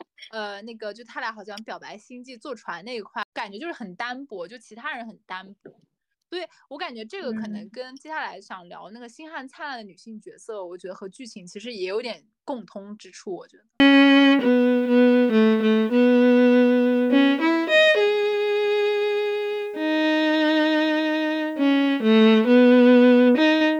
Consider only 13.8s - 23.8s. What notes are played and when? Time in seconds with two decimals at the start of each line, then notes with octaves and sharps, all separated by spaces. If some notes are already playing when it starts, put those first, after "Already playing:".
Already playing: C#4
14.42 B3
14.87 B3
15.32 A3
15.62 A3
15.92 B3
17.11 C#4
17.41 E4
17.70 D#5
18.00 G#4
19.78 D#4
21.58 C#4
22.03 A3
22.47 B3
23.37 D#4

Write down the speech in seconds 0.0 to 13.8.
呃那个，就他俩好像表白心迹坐船那一块，感觉就是很单薄，就其他人很单薄。所以我感觉这个可能跟接下来想聊那个星汉灿烂的女性角色，我觉得和剧情其实也有点共通之处，我觉得。